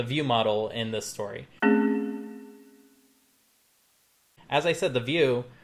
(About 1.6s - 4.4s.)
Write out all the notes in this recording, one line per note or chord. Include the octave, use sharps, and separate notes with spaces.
A3 C4 C#4 G#4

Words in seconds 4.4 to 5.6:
As I said, the view